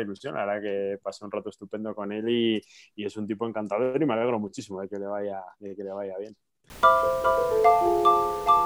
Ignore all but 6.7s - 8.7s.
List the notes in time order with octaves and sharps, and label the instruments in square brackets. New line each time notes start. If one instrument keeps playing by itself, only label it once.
[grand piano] C5 [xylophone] E5 B5 D6 F6
[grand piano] C5
[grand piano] C5 [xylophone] E5 B5 D6 F6
[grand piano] B4
A4
[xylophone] F5 A5 D6
[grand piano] F4
G#4
[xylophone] F5 A5 D6
F5 A5 D6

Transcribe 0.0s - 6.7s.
ilusión, la verdad que pasé un rato estupendo con él y, y es un tipo encantador y me alegro muchísimo de que le vaya, de que le vaya bien.